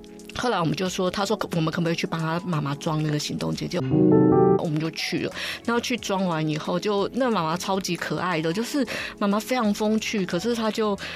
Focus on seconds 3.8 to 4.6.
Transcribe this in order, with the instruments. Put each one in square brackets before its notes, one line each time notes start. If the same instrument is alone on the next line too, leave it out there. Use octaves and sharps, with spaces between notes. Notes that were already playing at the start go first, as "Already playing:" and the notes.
Already playing: [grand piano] C3
D#3 F#3
C3 A4
D#3 F#3 G4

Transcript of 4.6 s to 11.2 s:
我们就去了。然后去装完以后，就那妈妈超级可爱的，就是妈妈非常风趣，可是她就